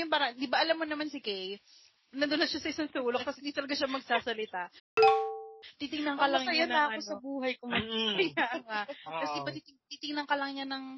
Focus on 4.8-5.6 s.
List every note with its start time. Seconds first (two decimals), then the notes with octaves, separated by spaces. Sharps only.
4.97 A4
5.02 G5
5.08 C#6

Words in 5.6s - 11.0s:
Titingnan ka lang niya na ng ako ano. sa buhay ko. Mm. Kaya nga. Di ba titing- titingnan ka lang niya ng,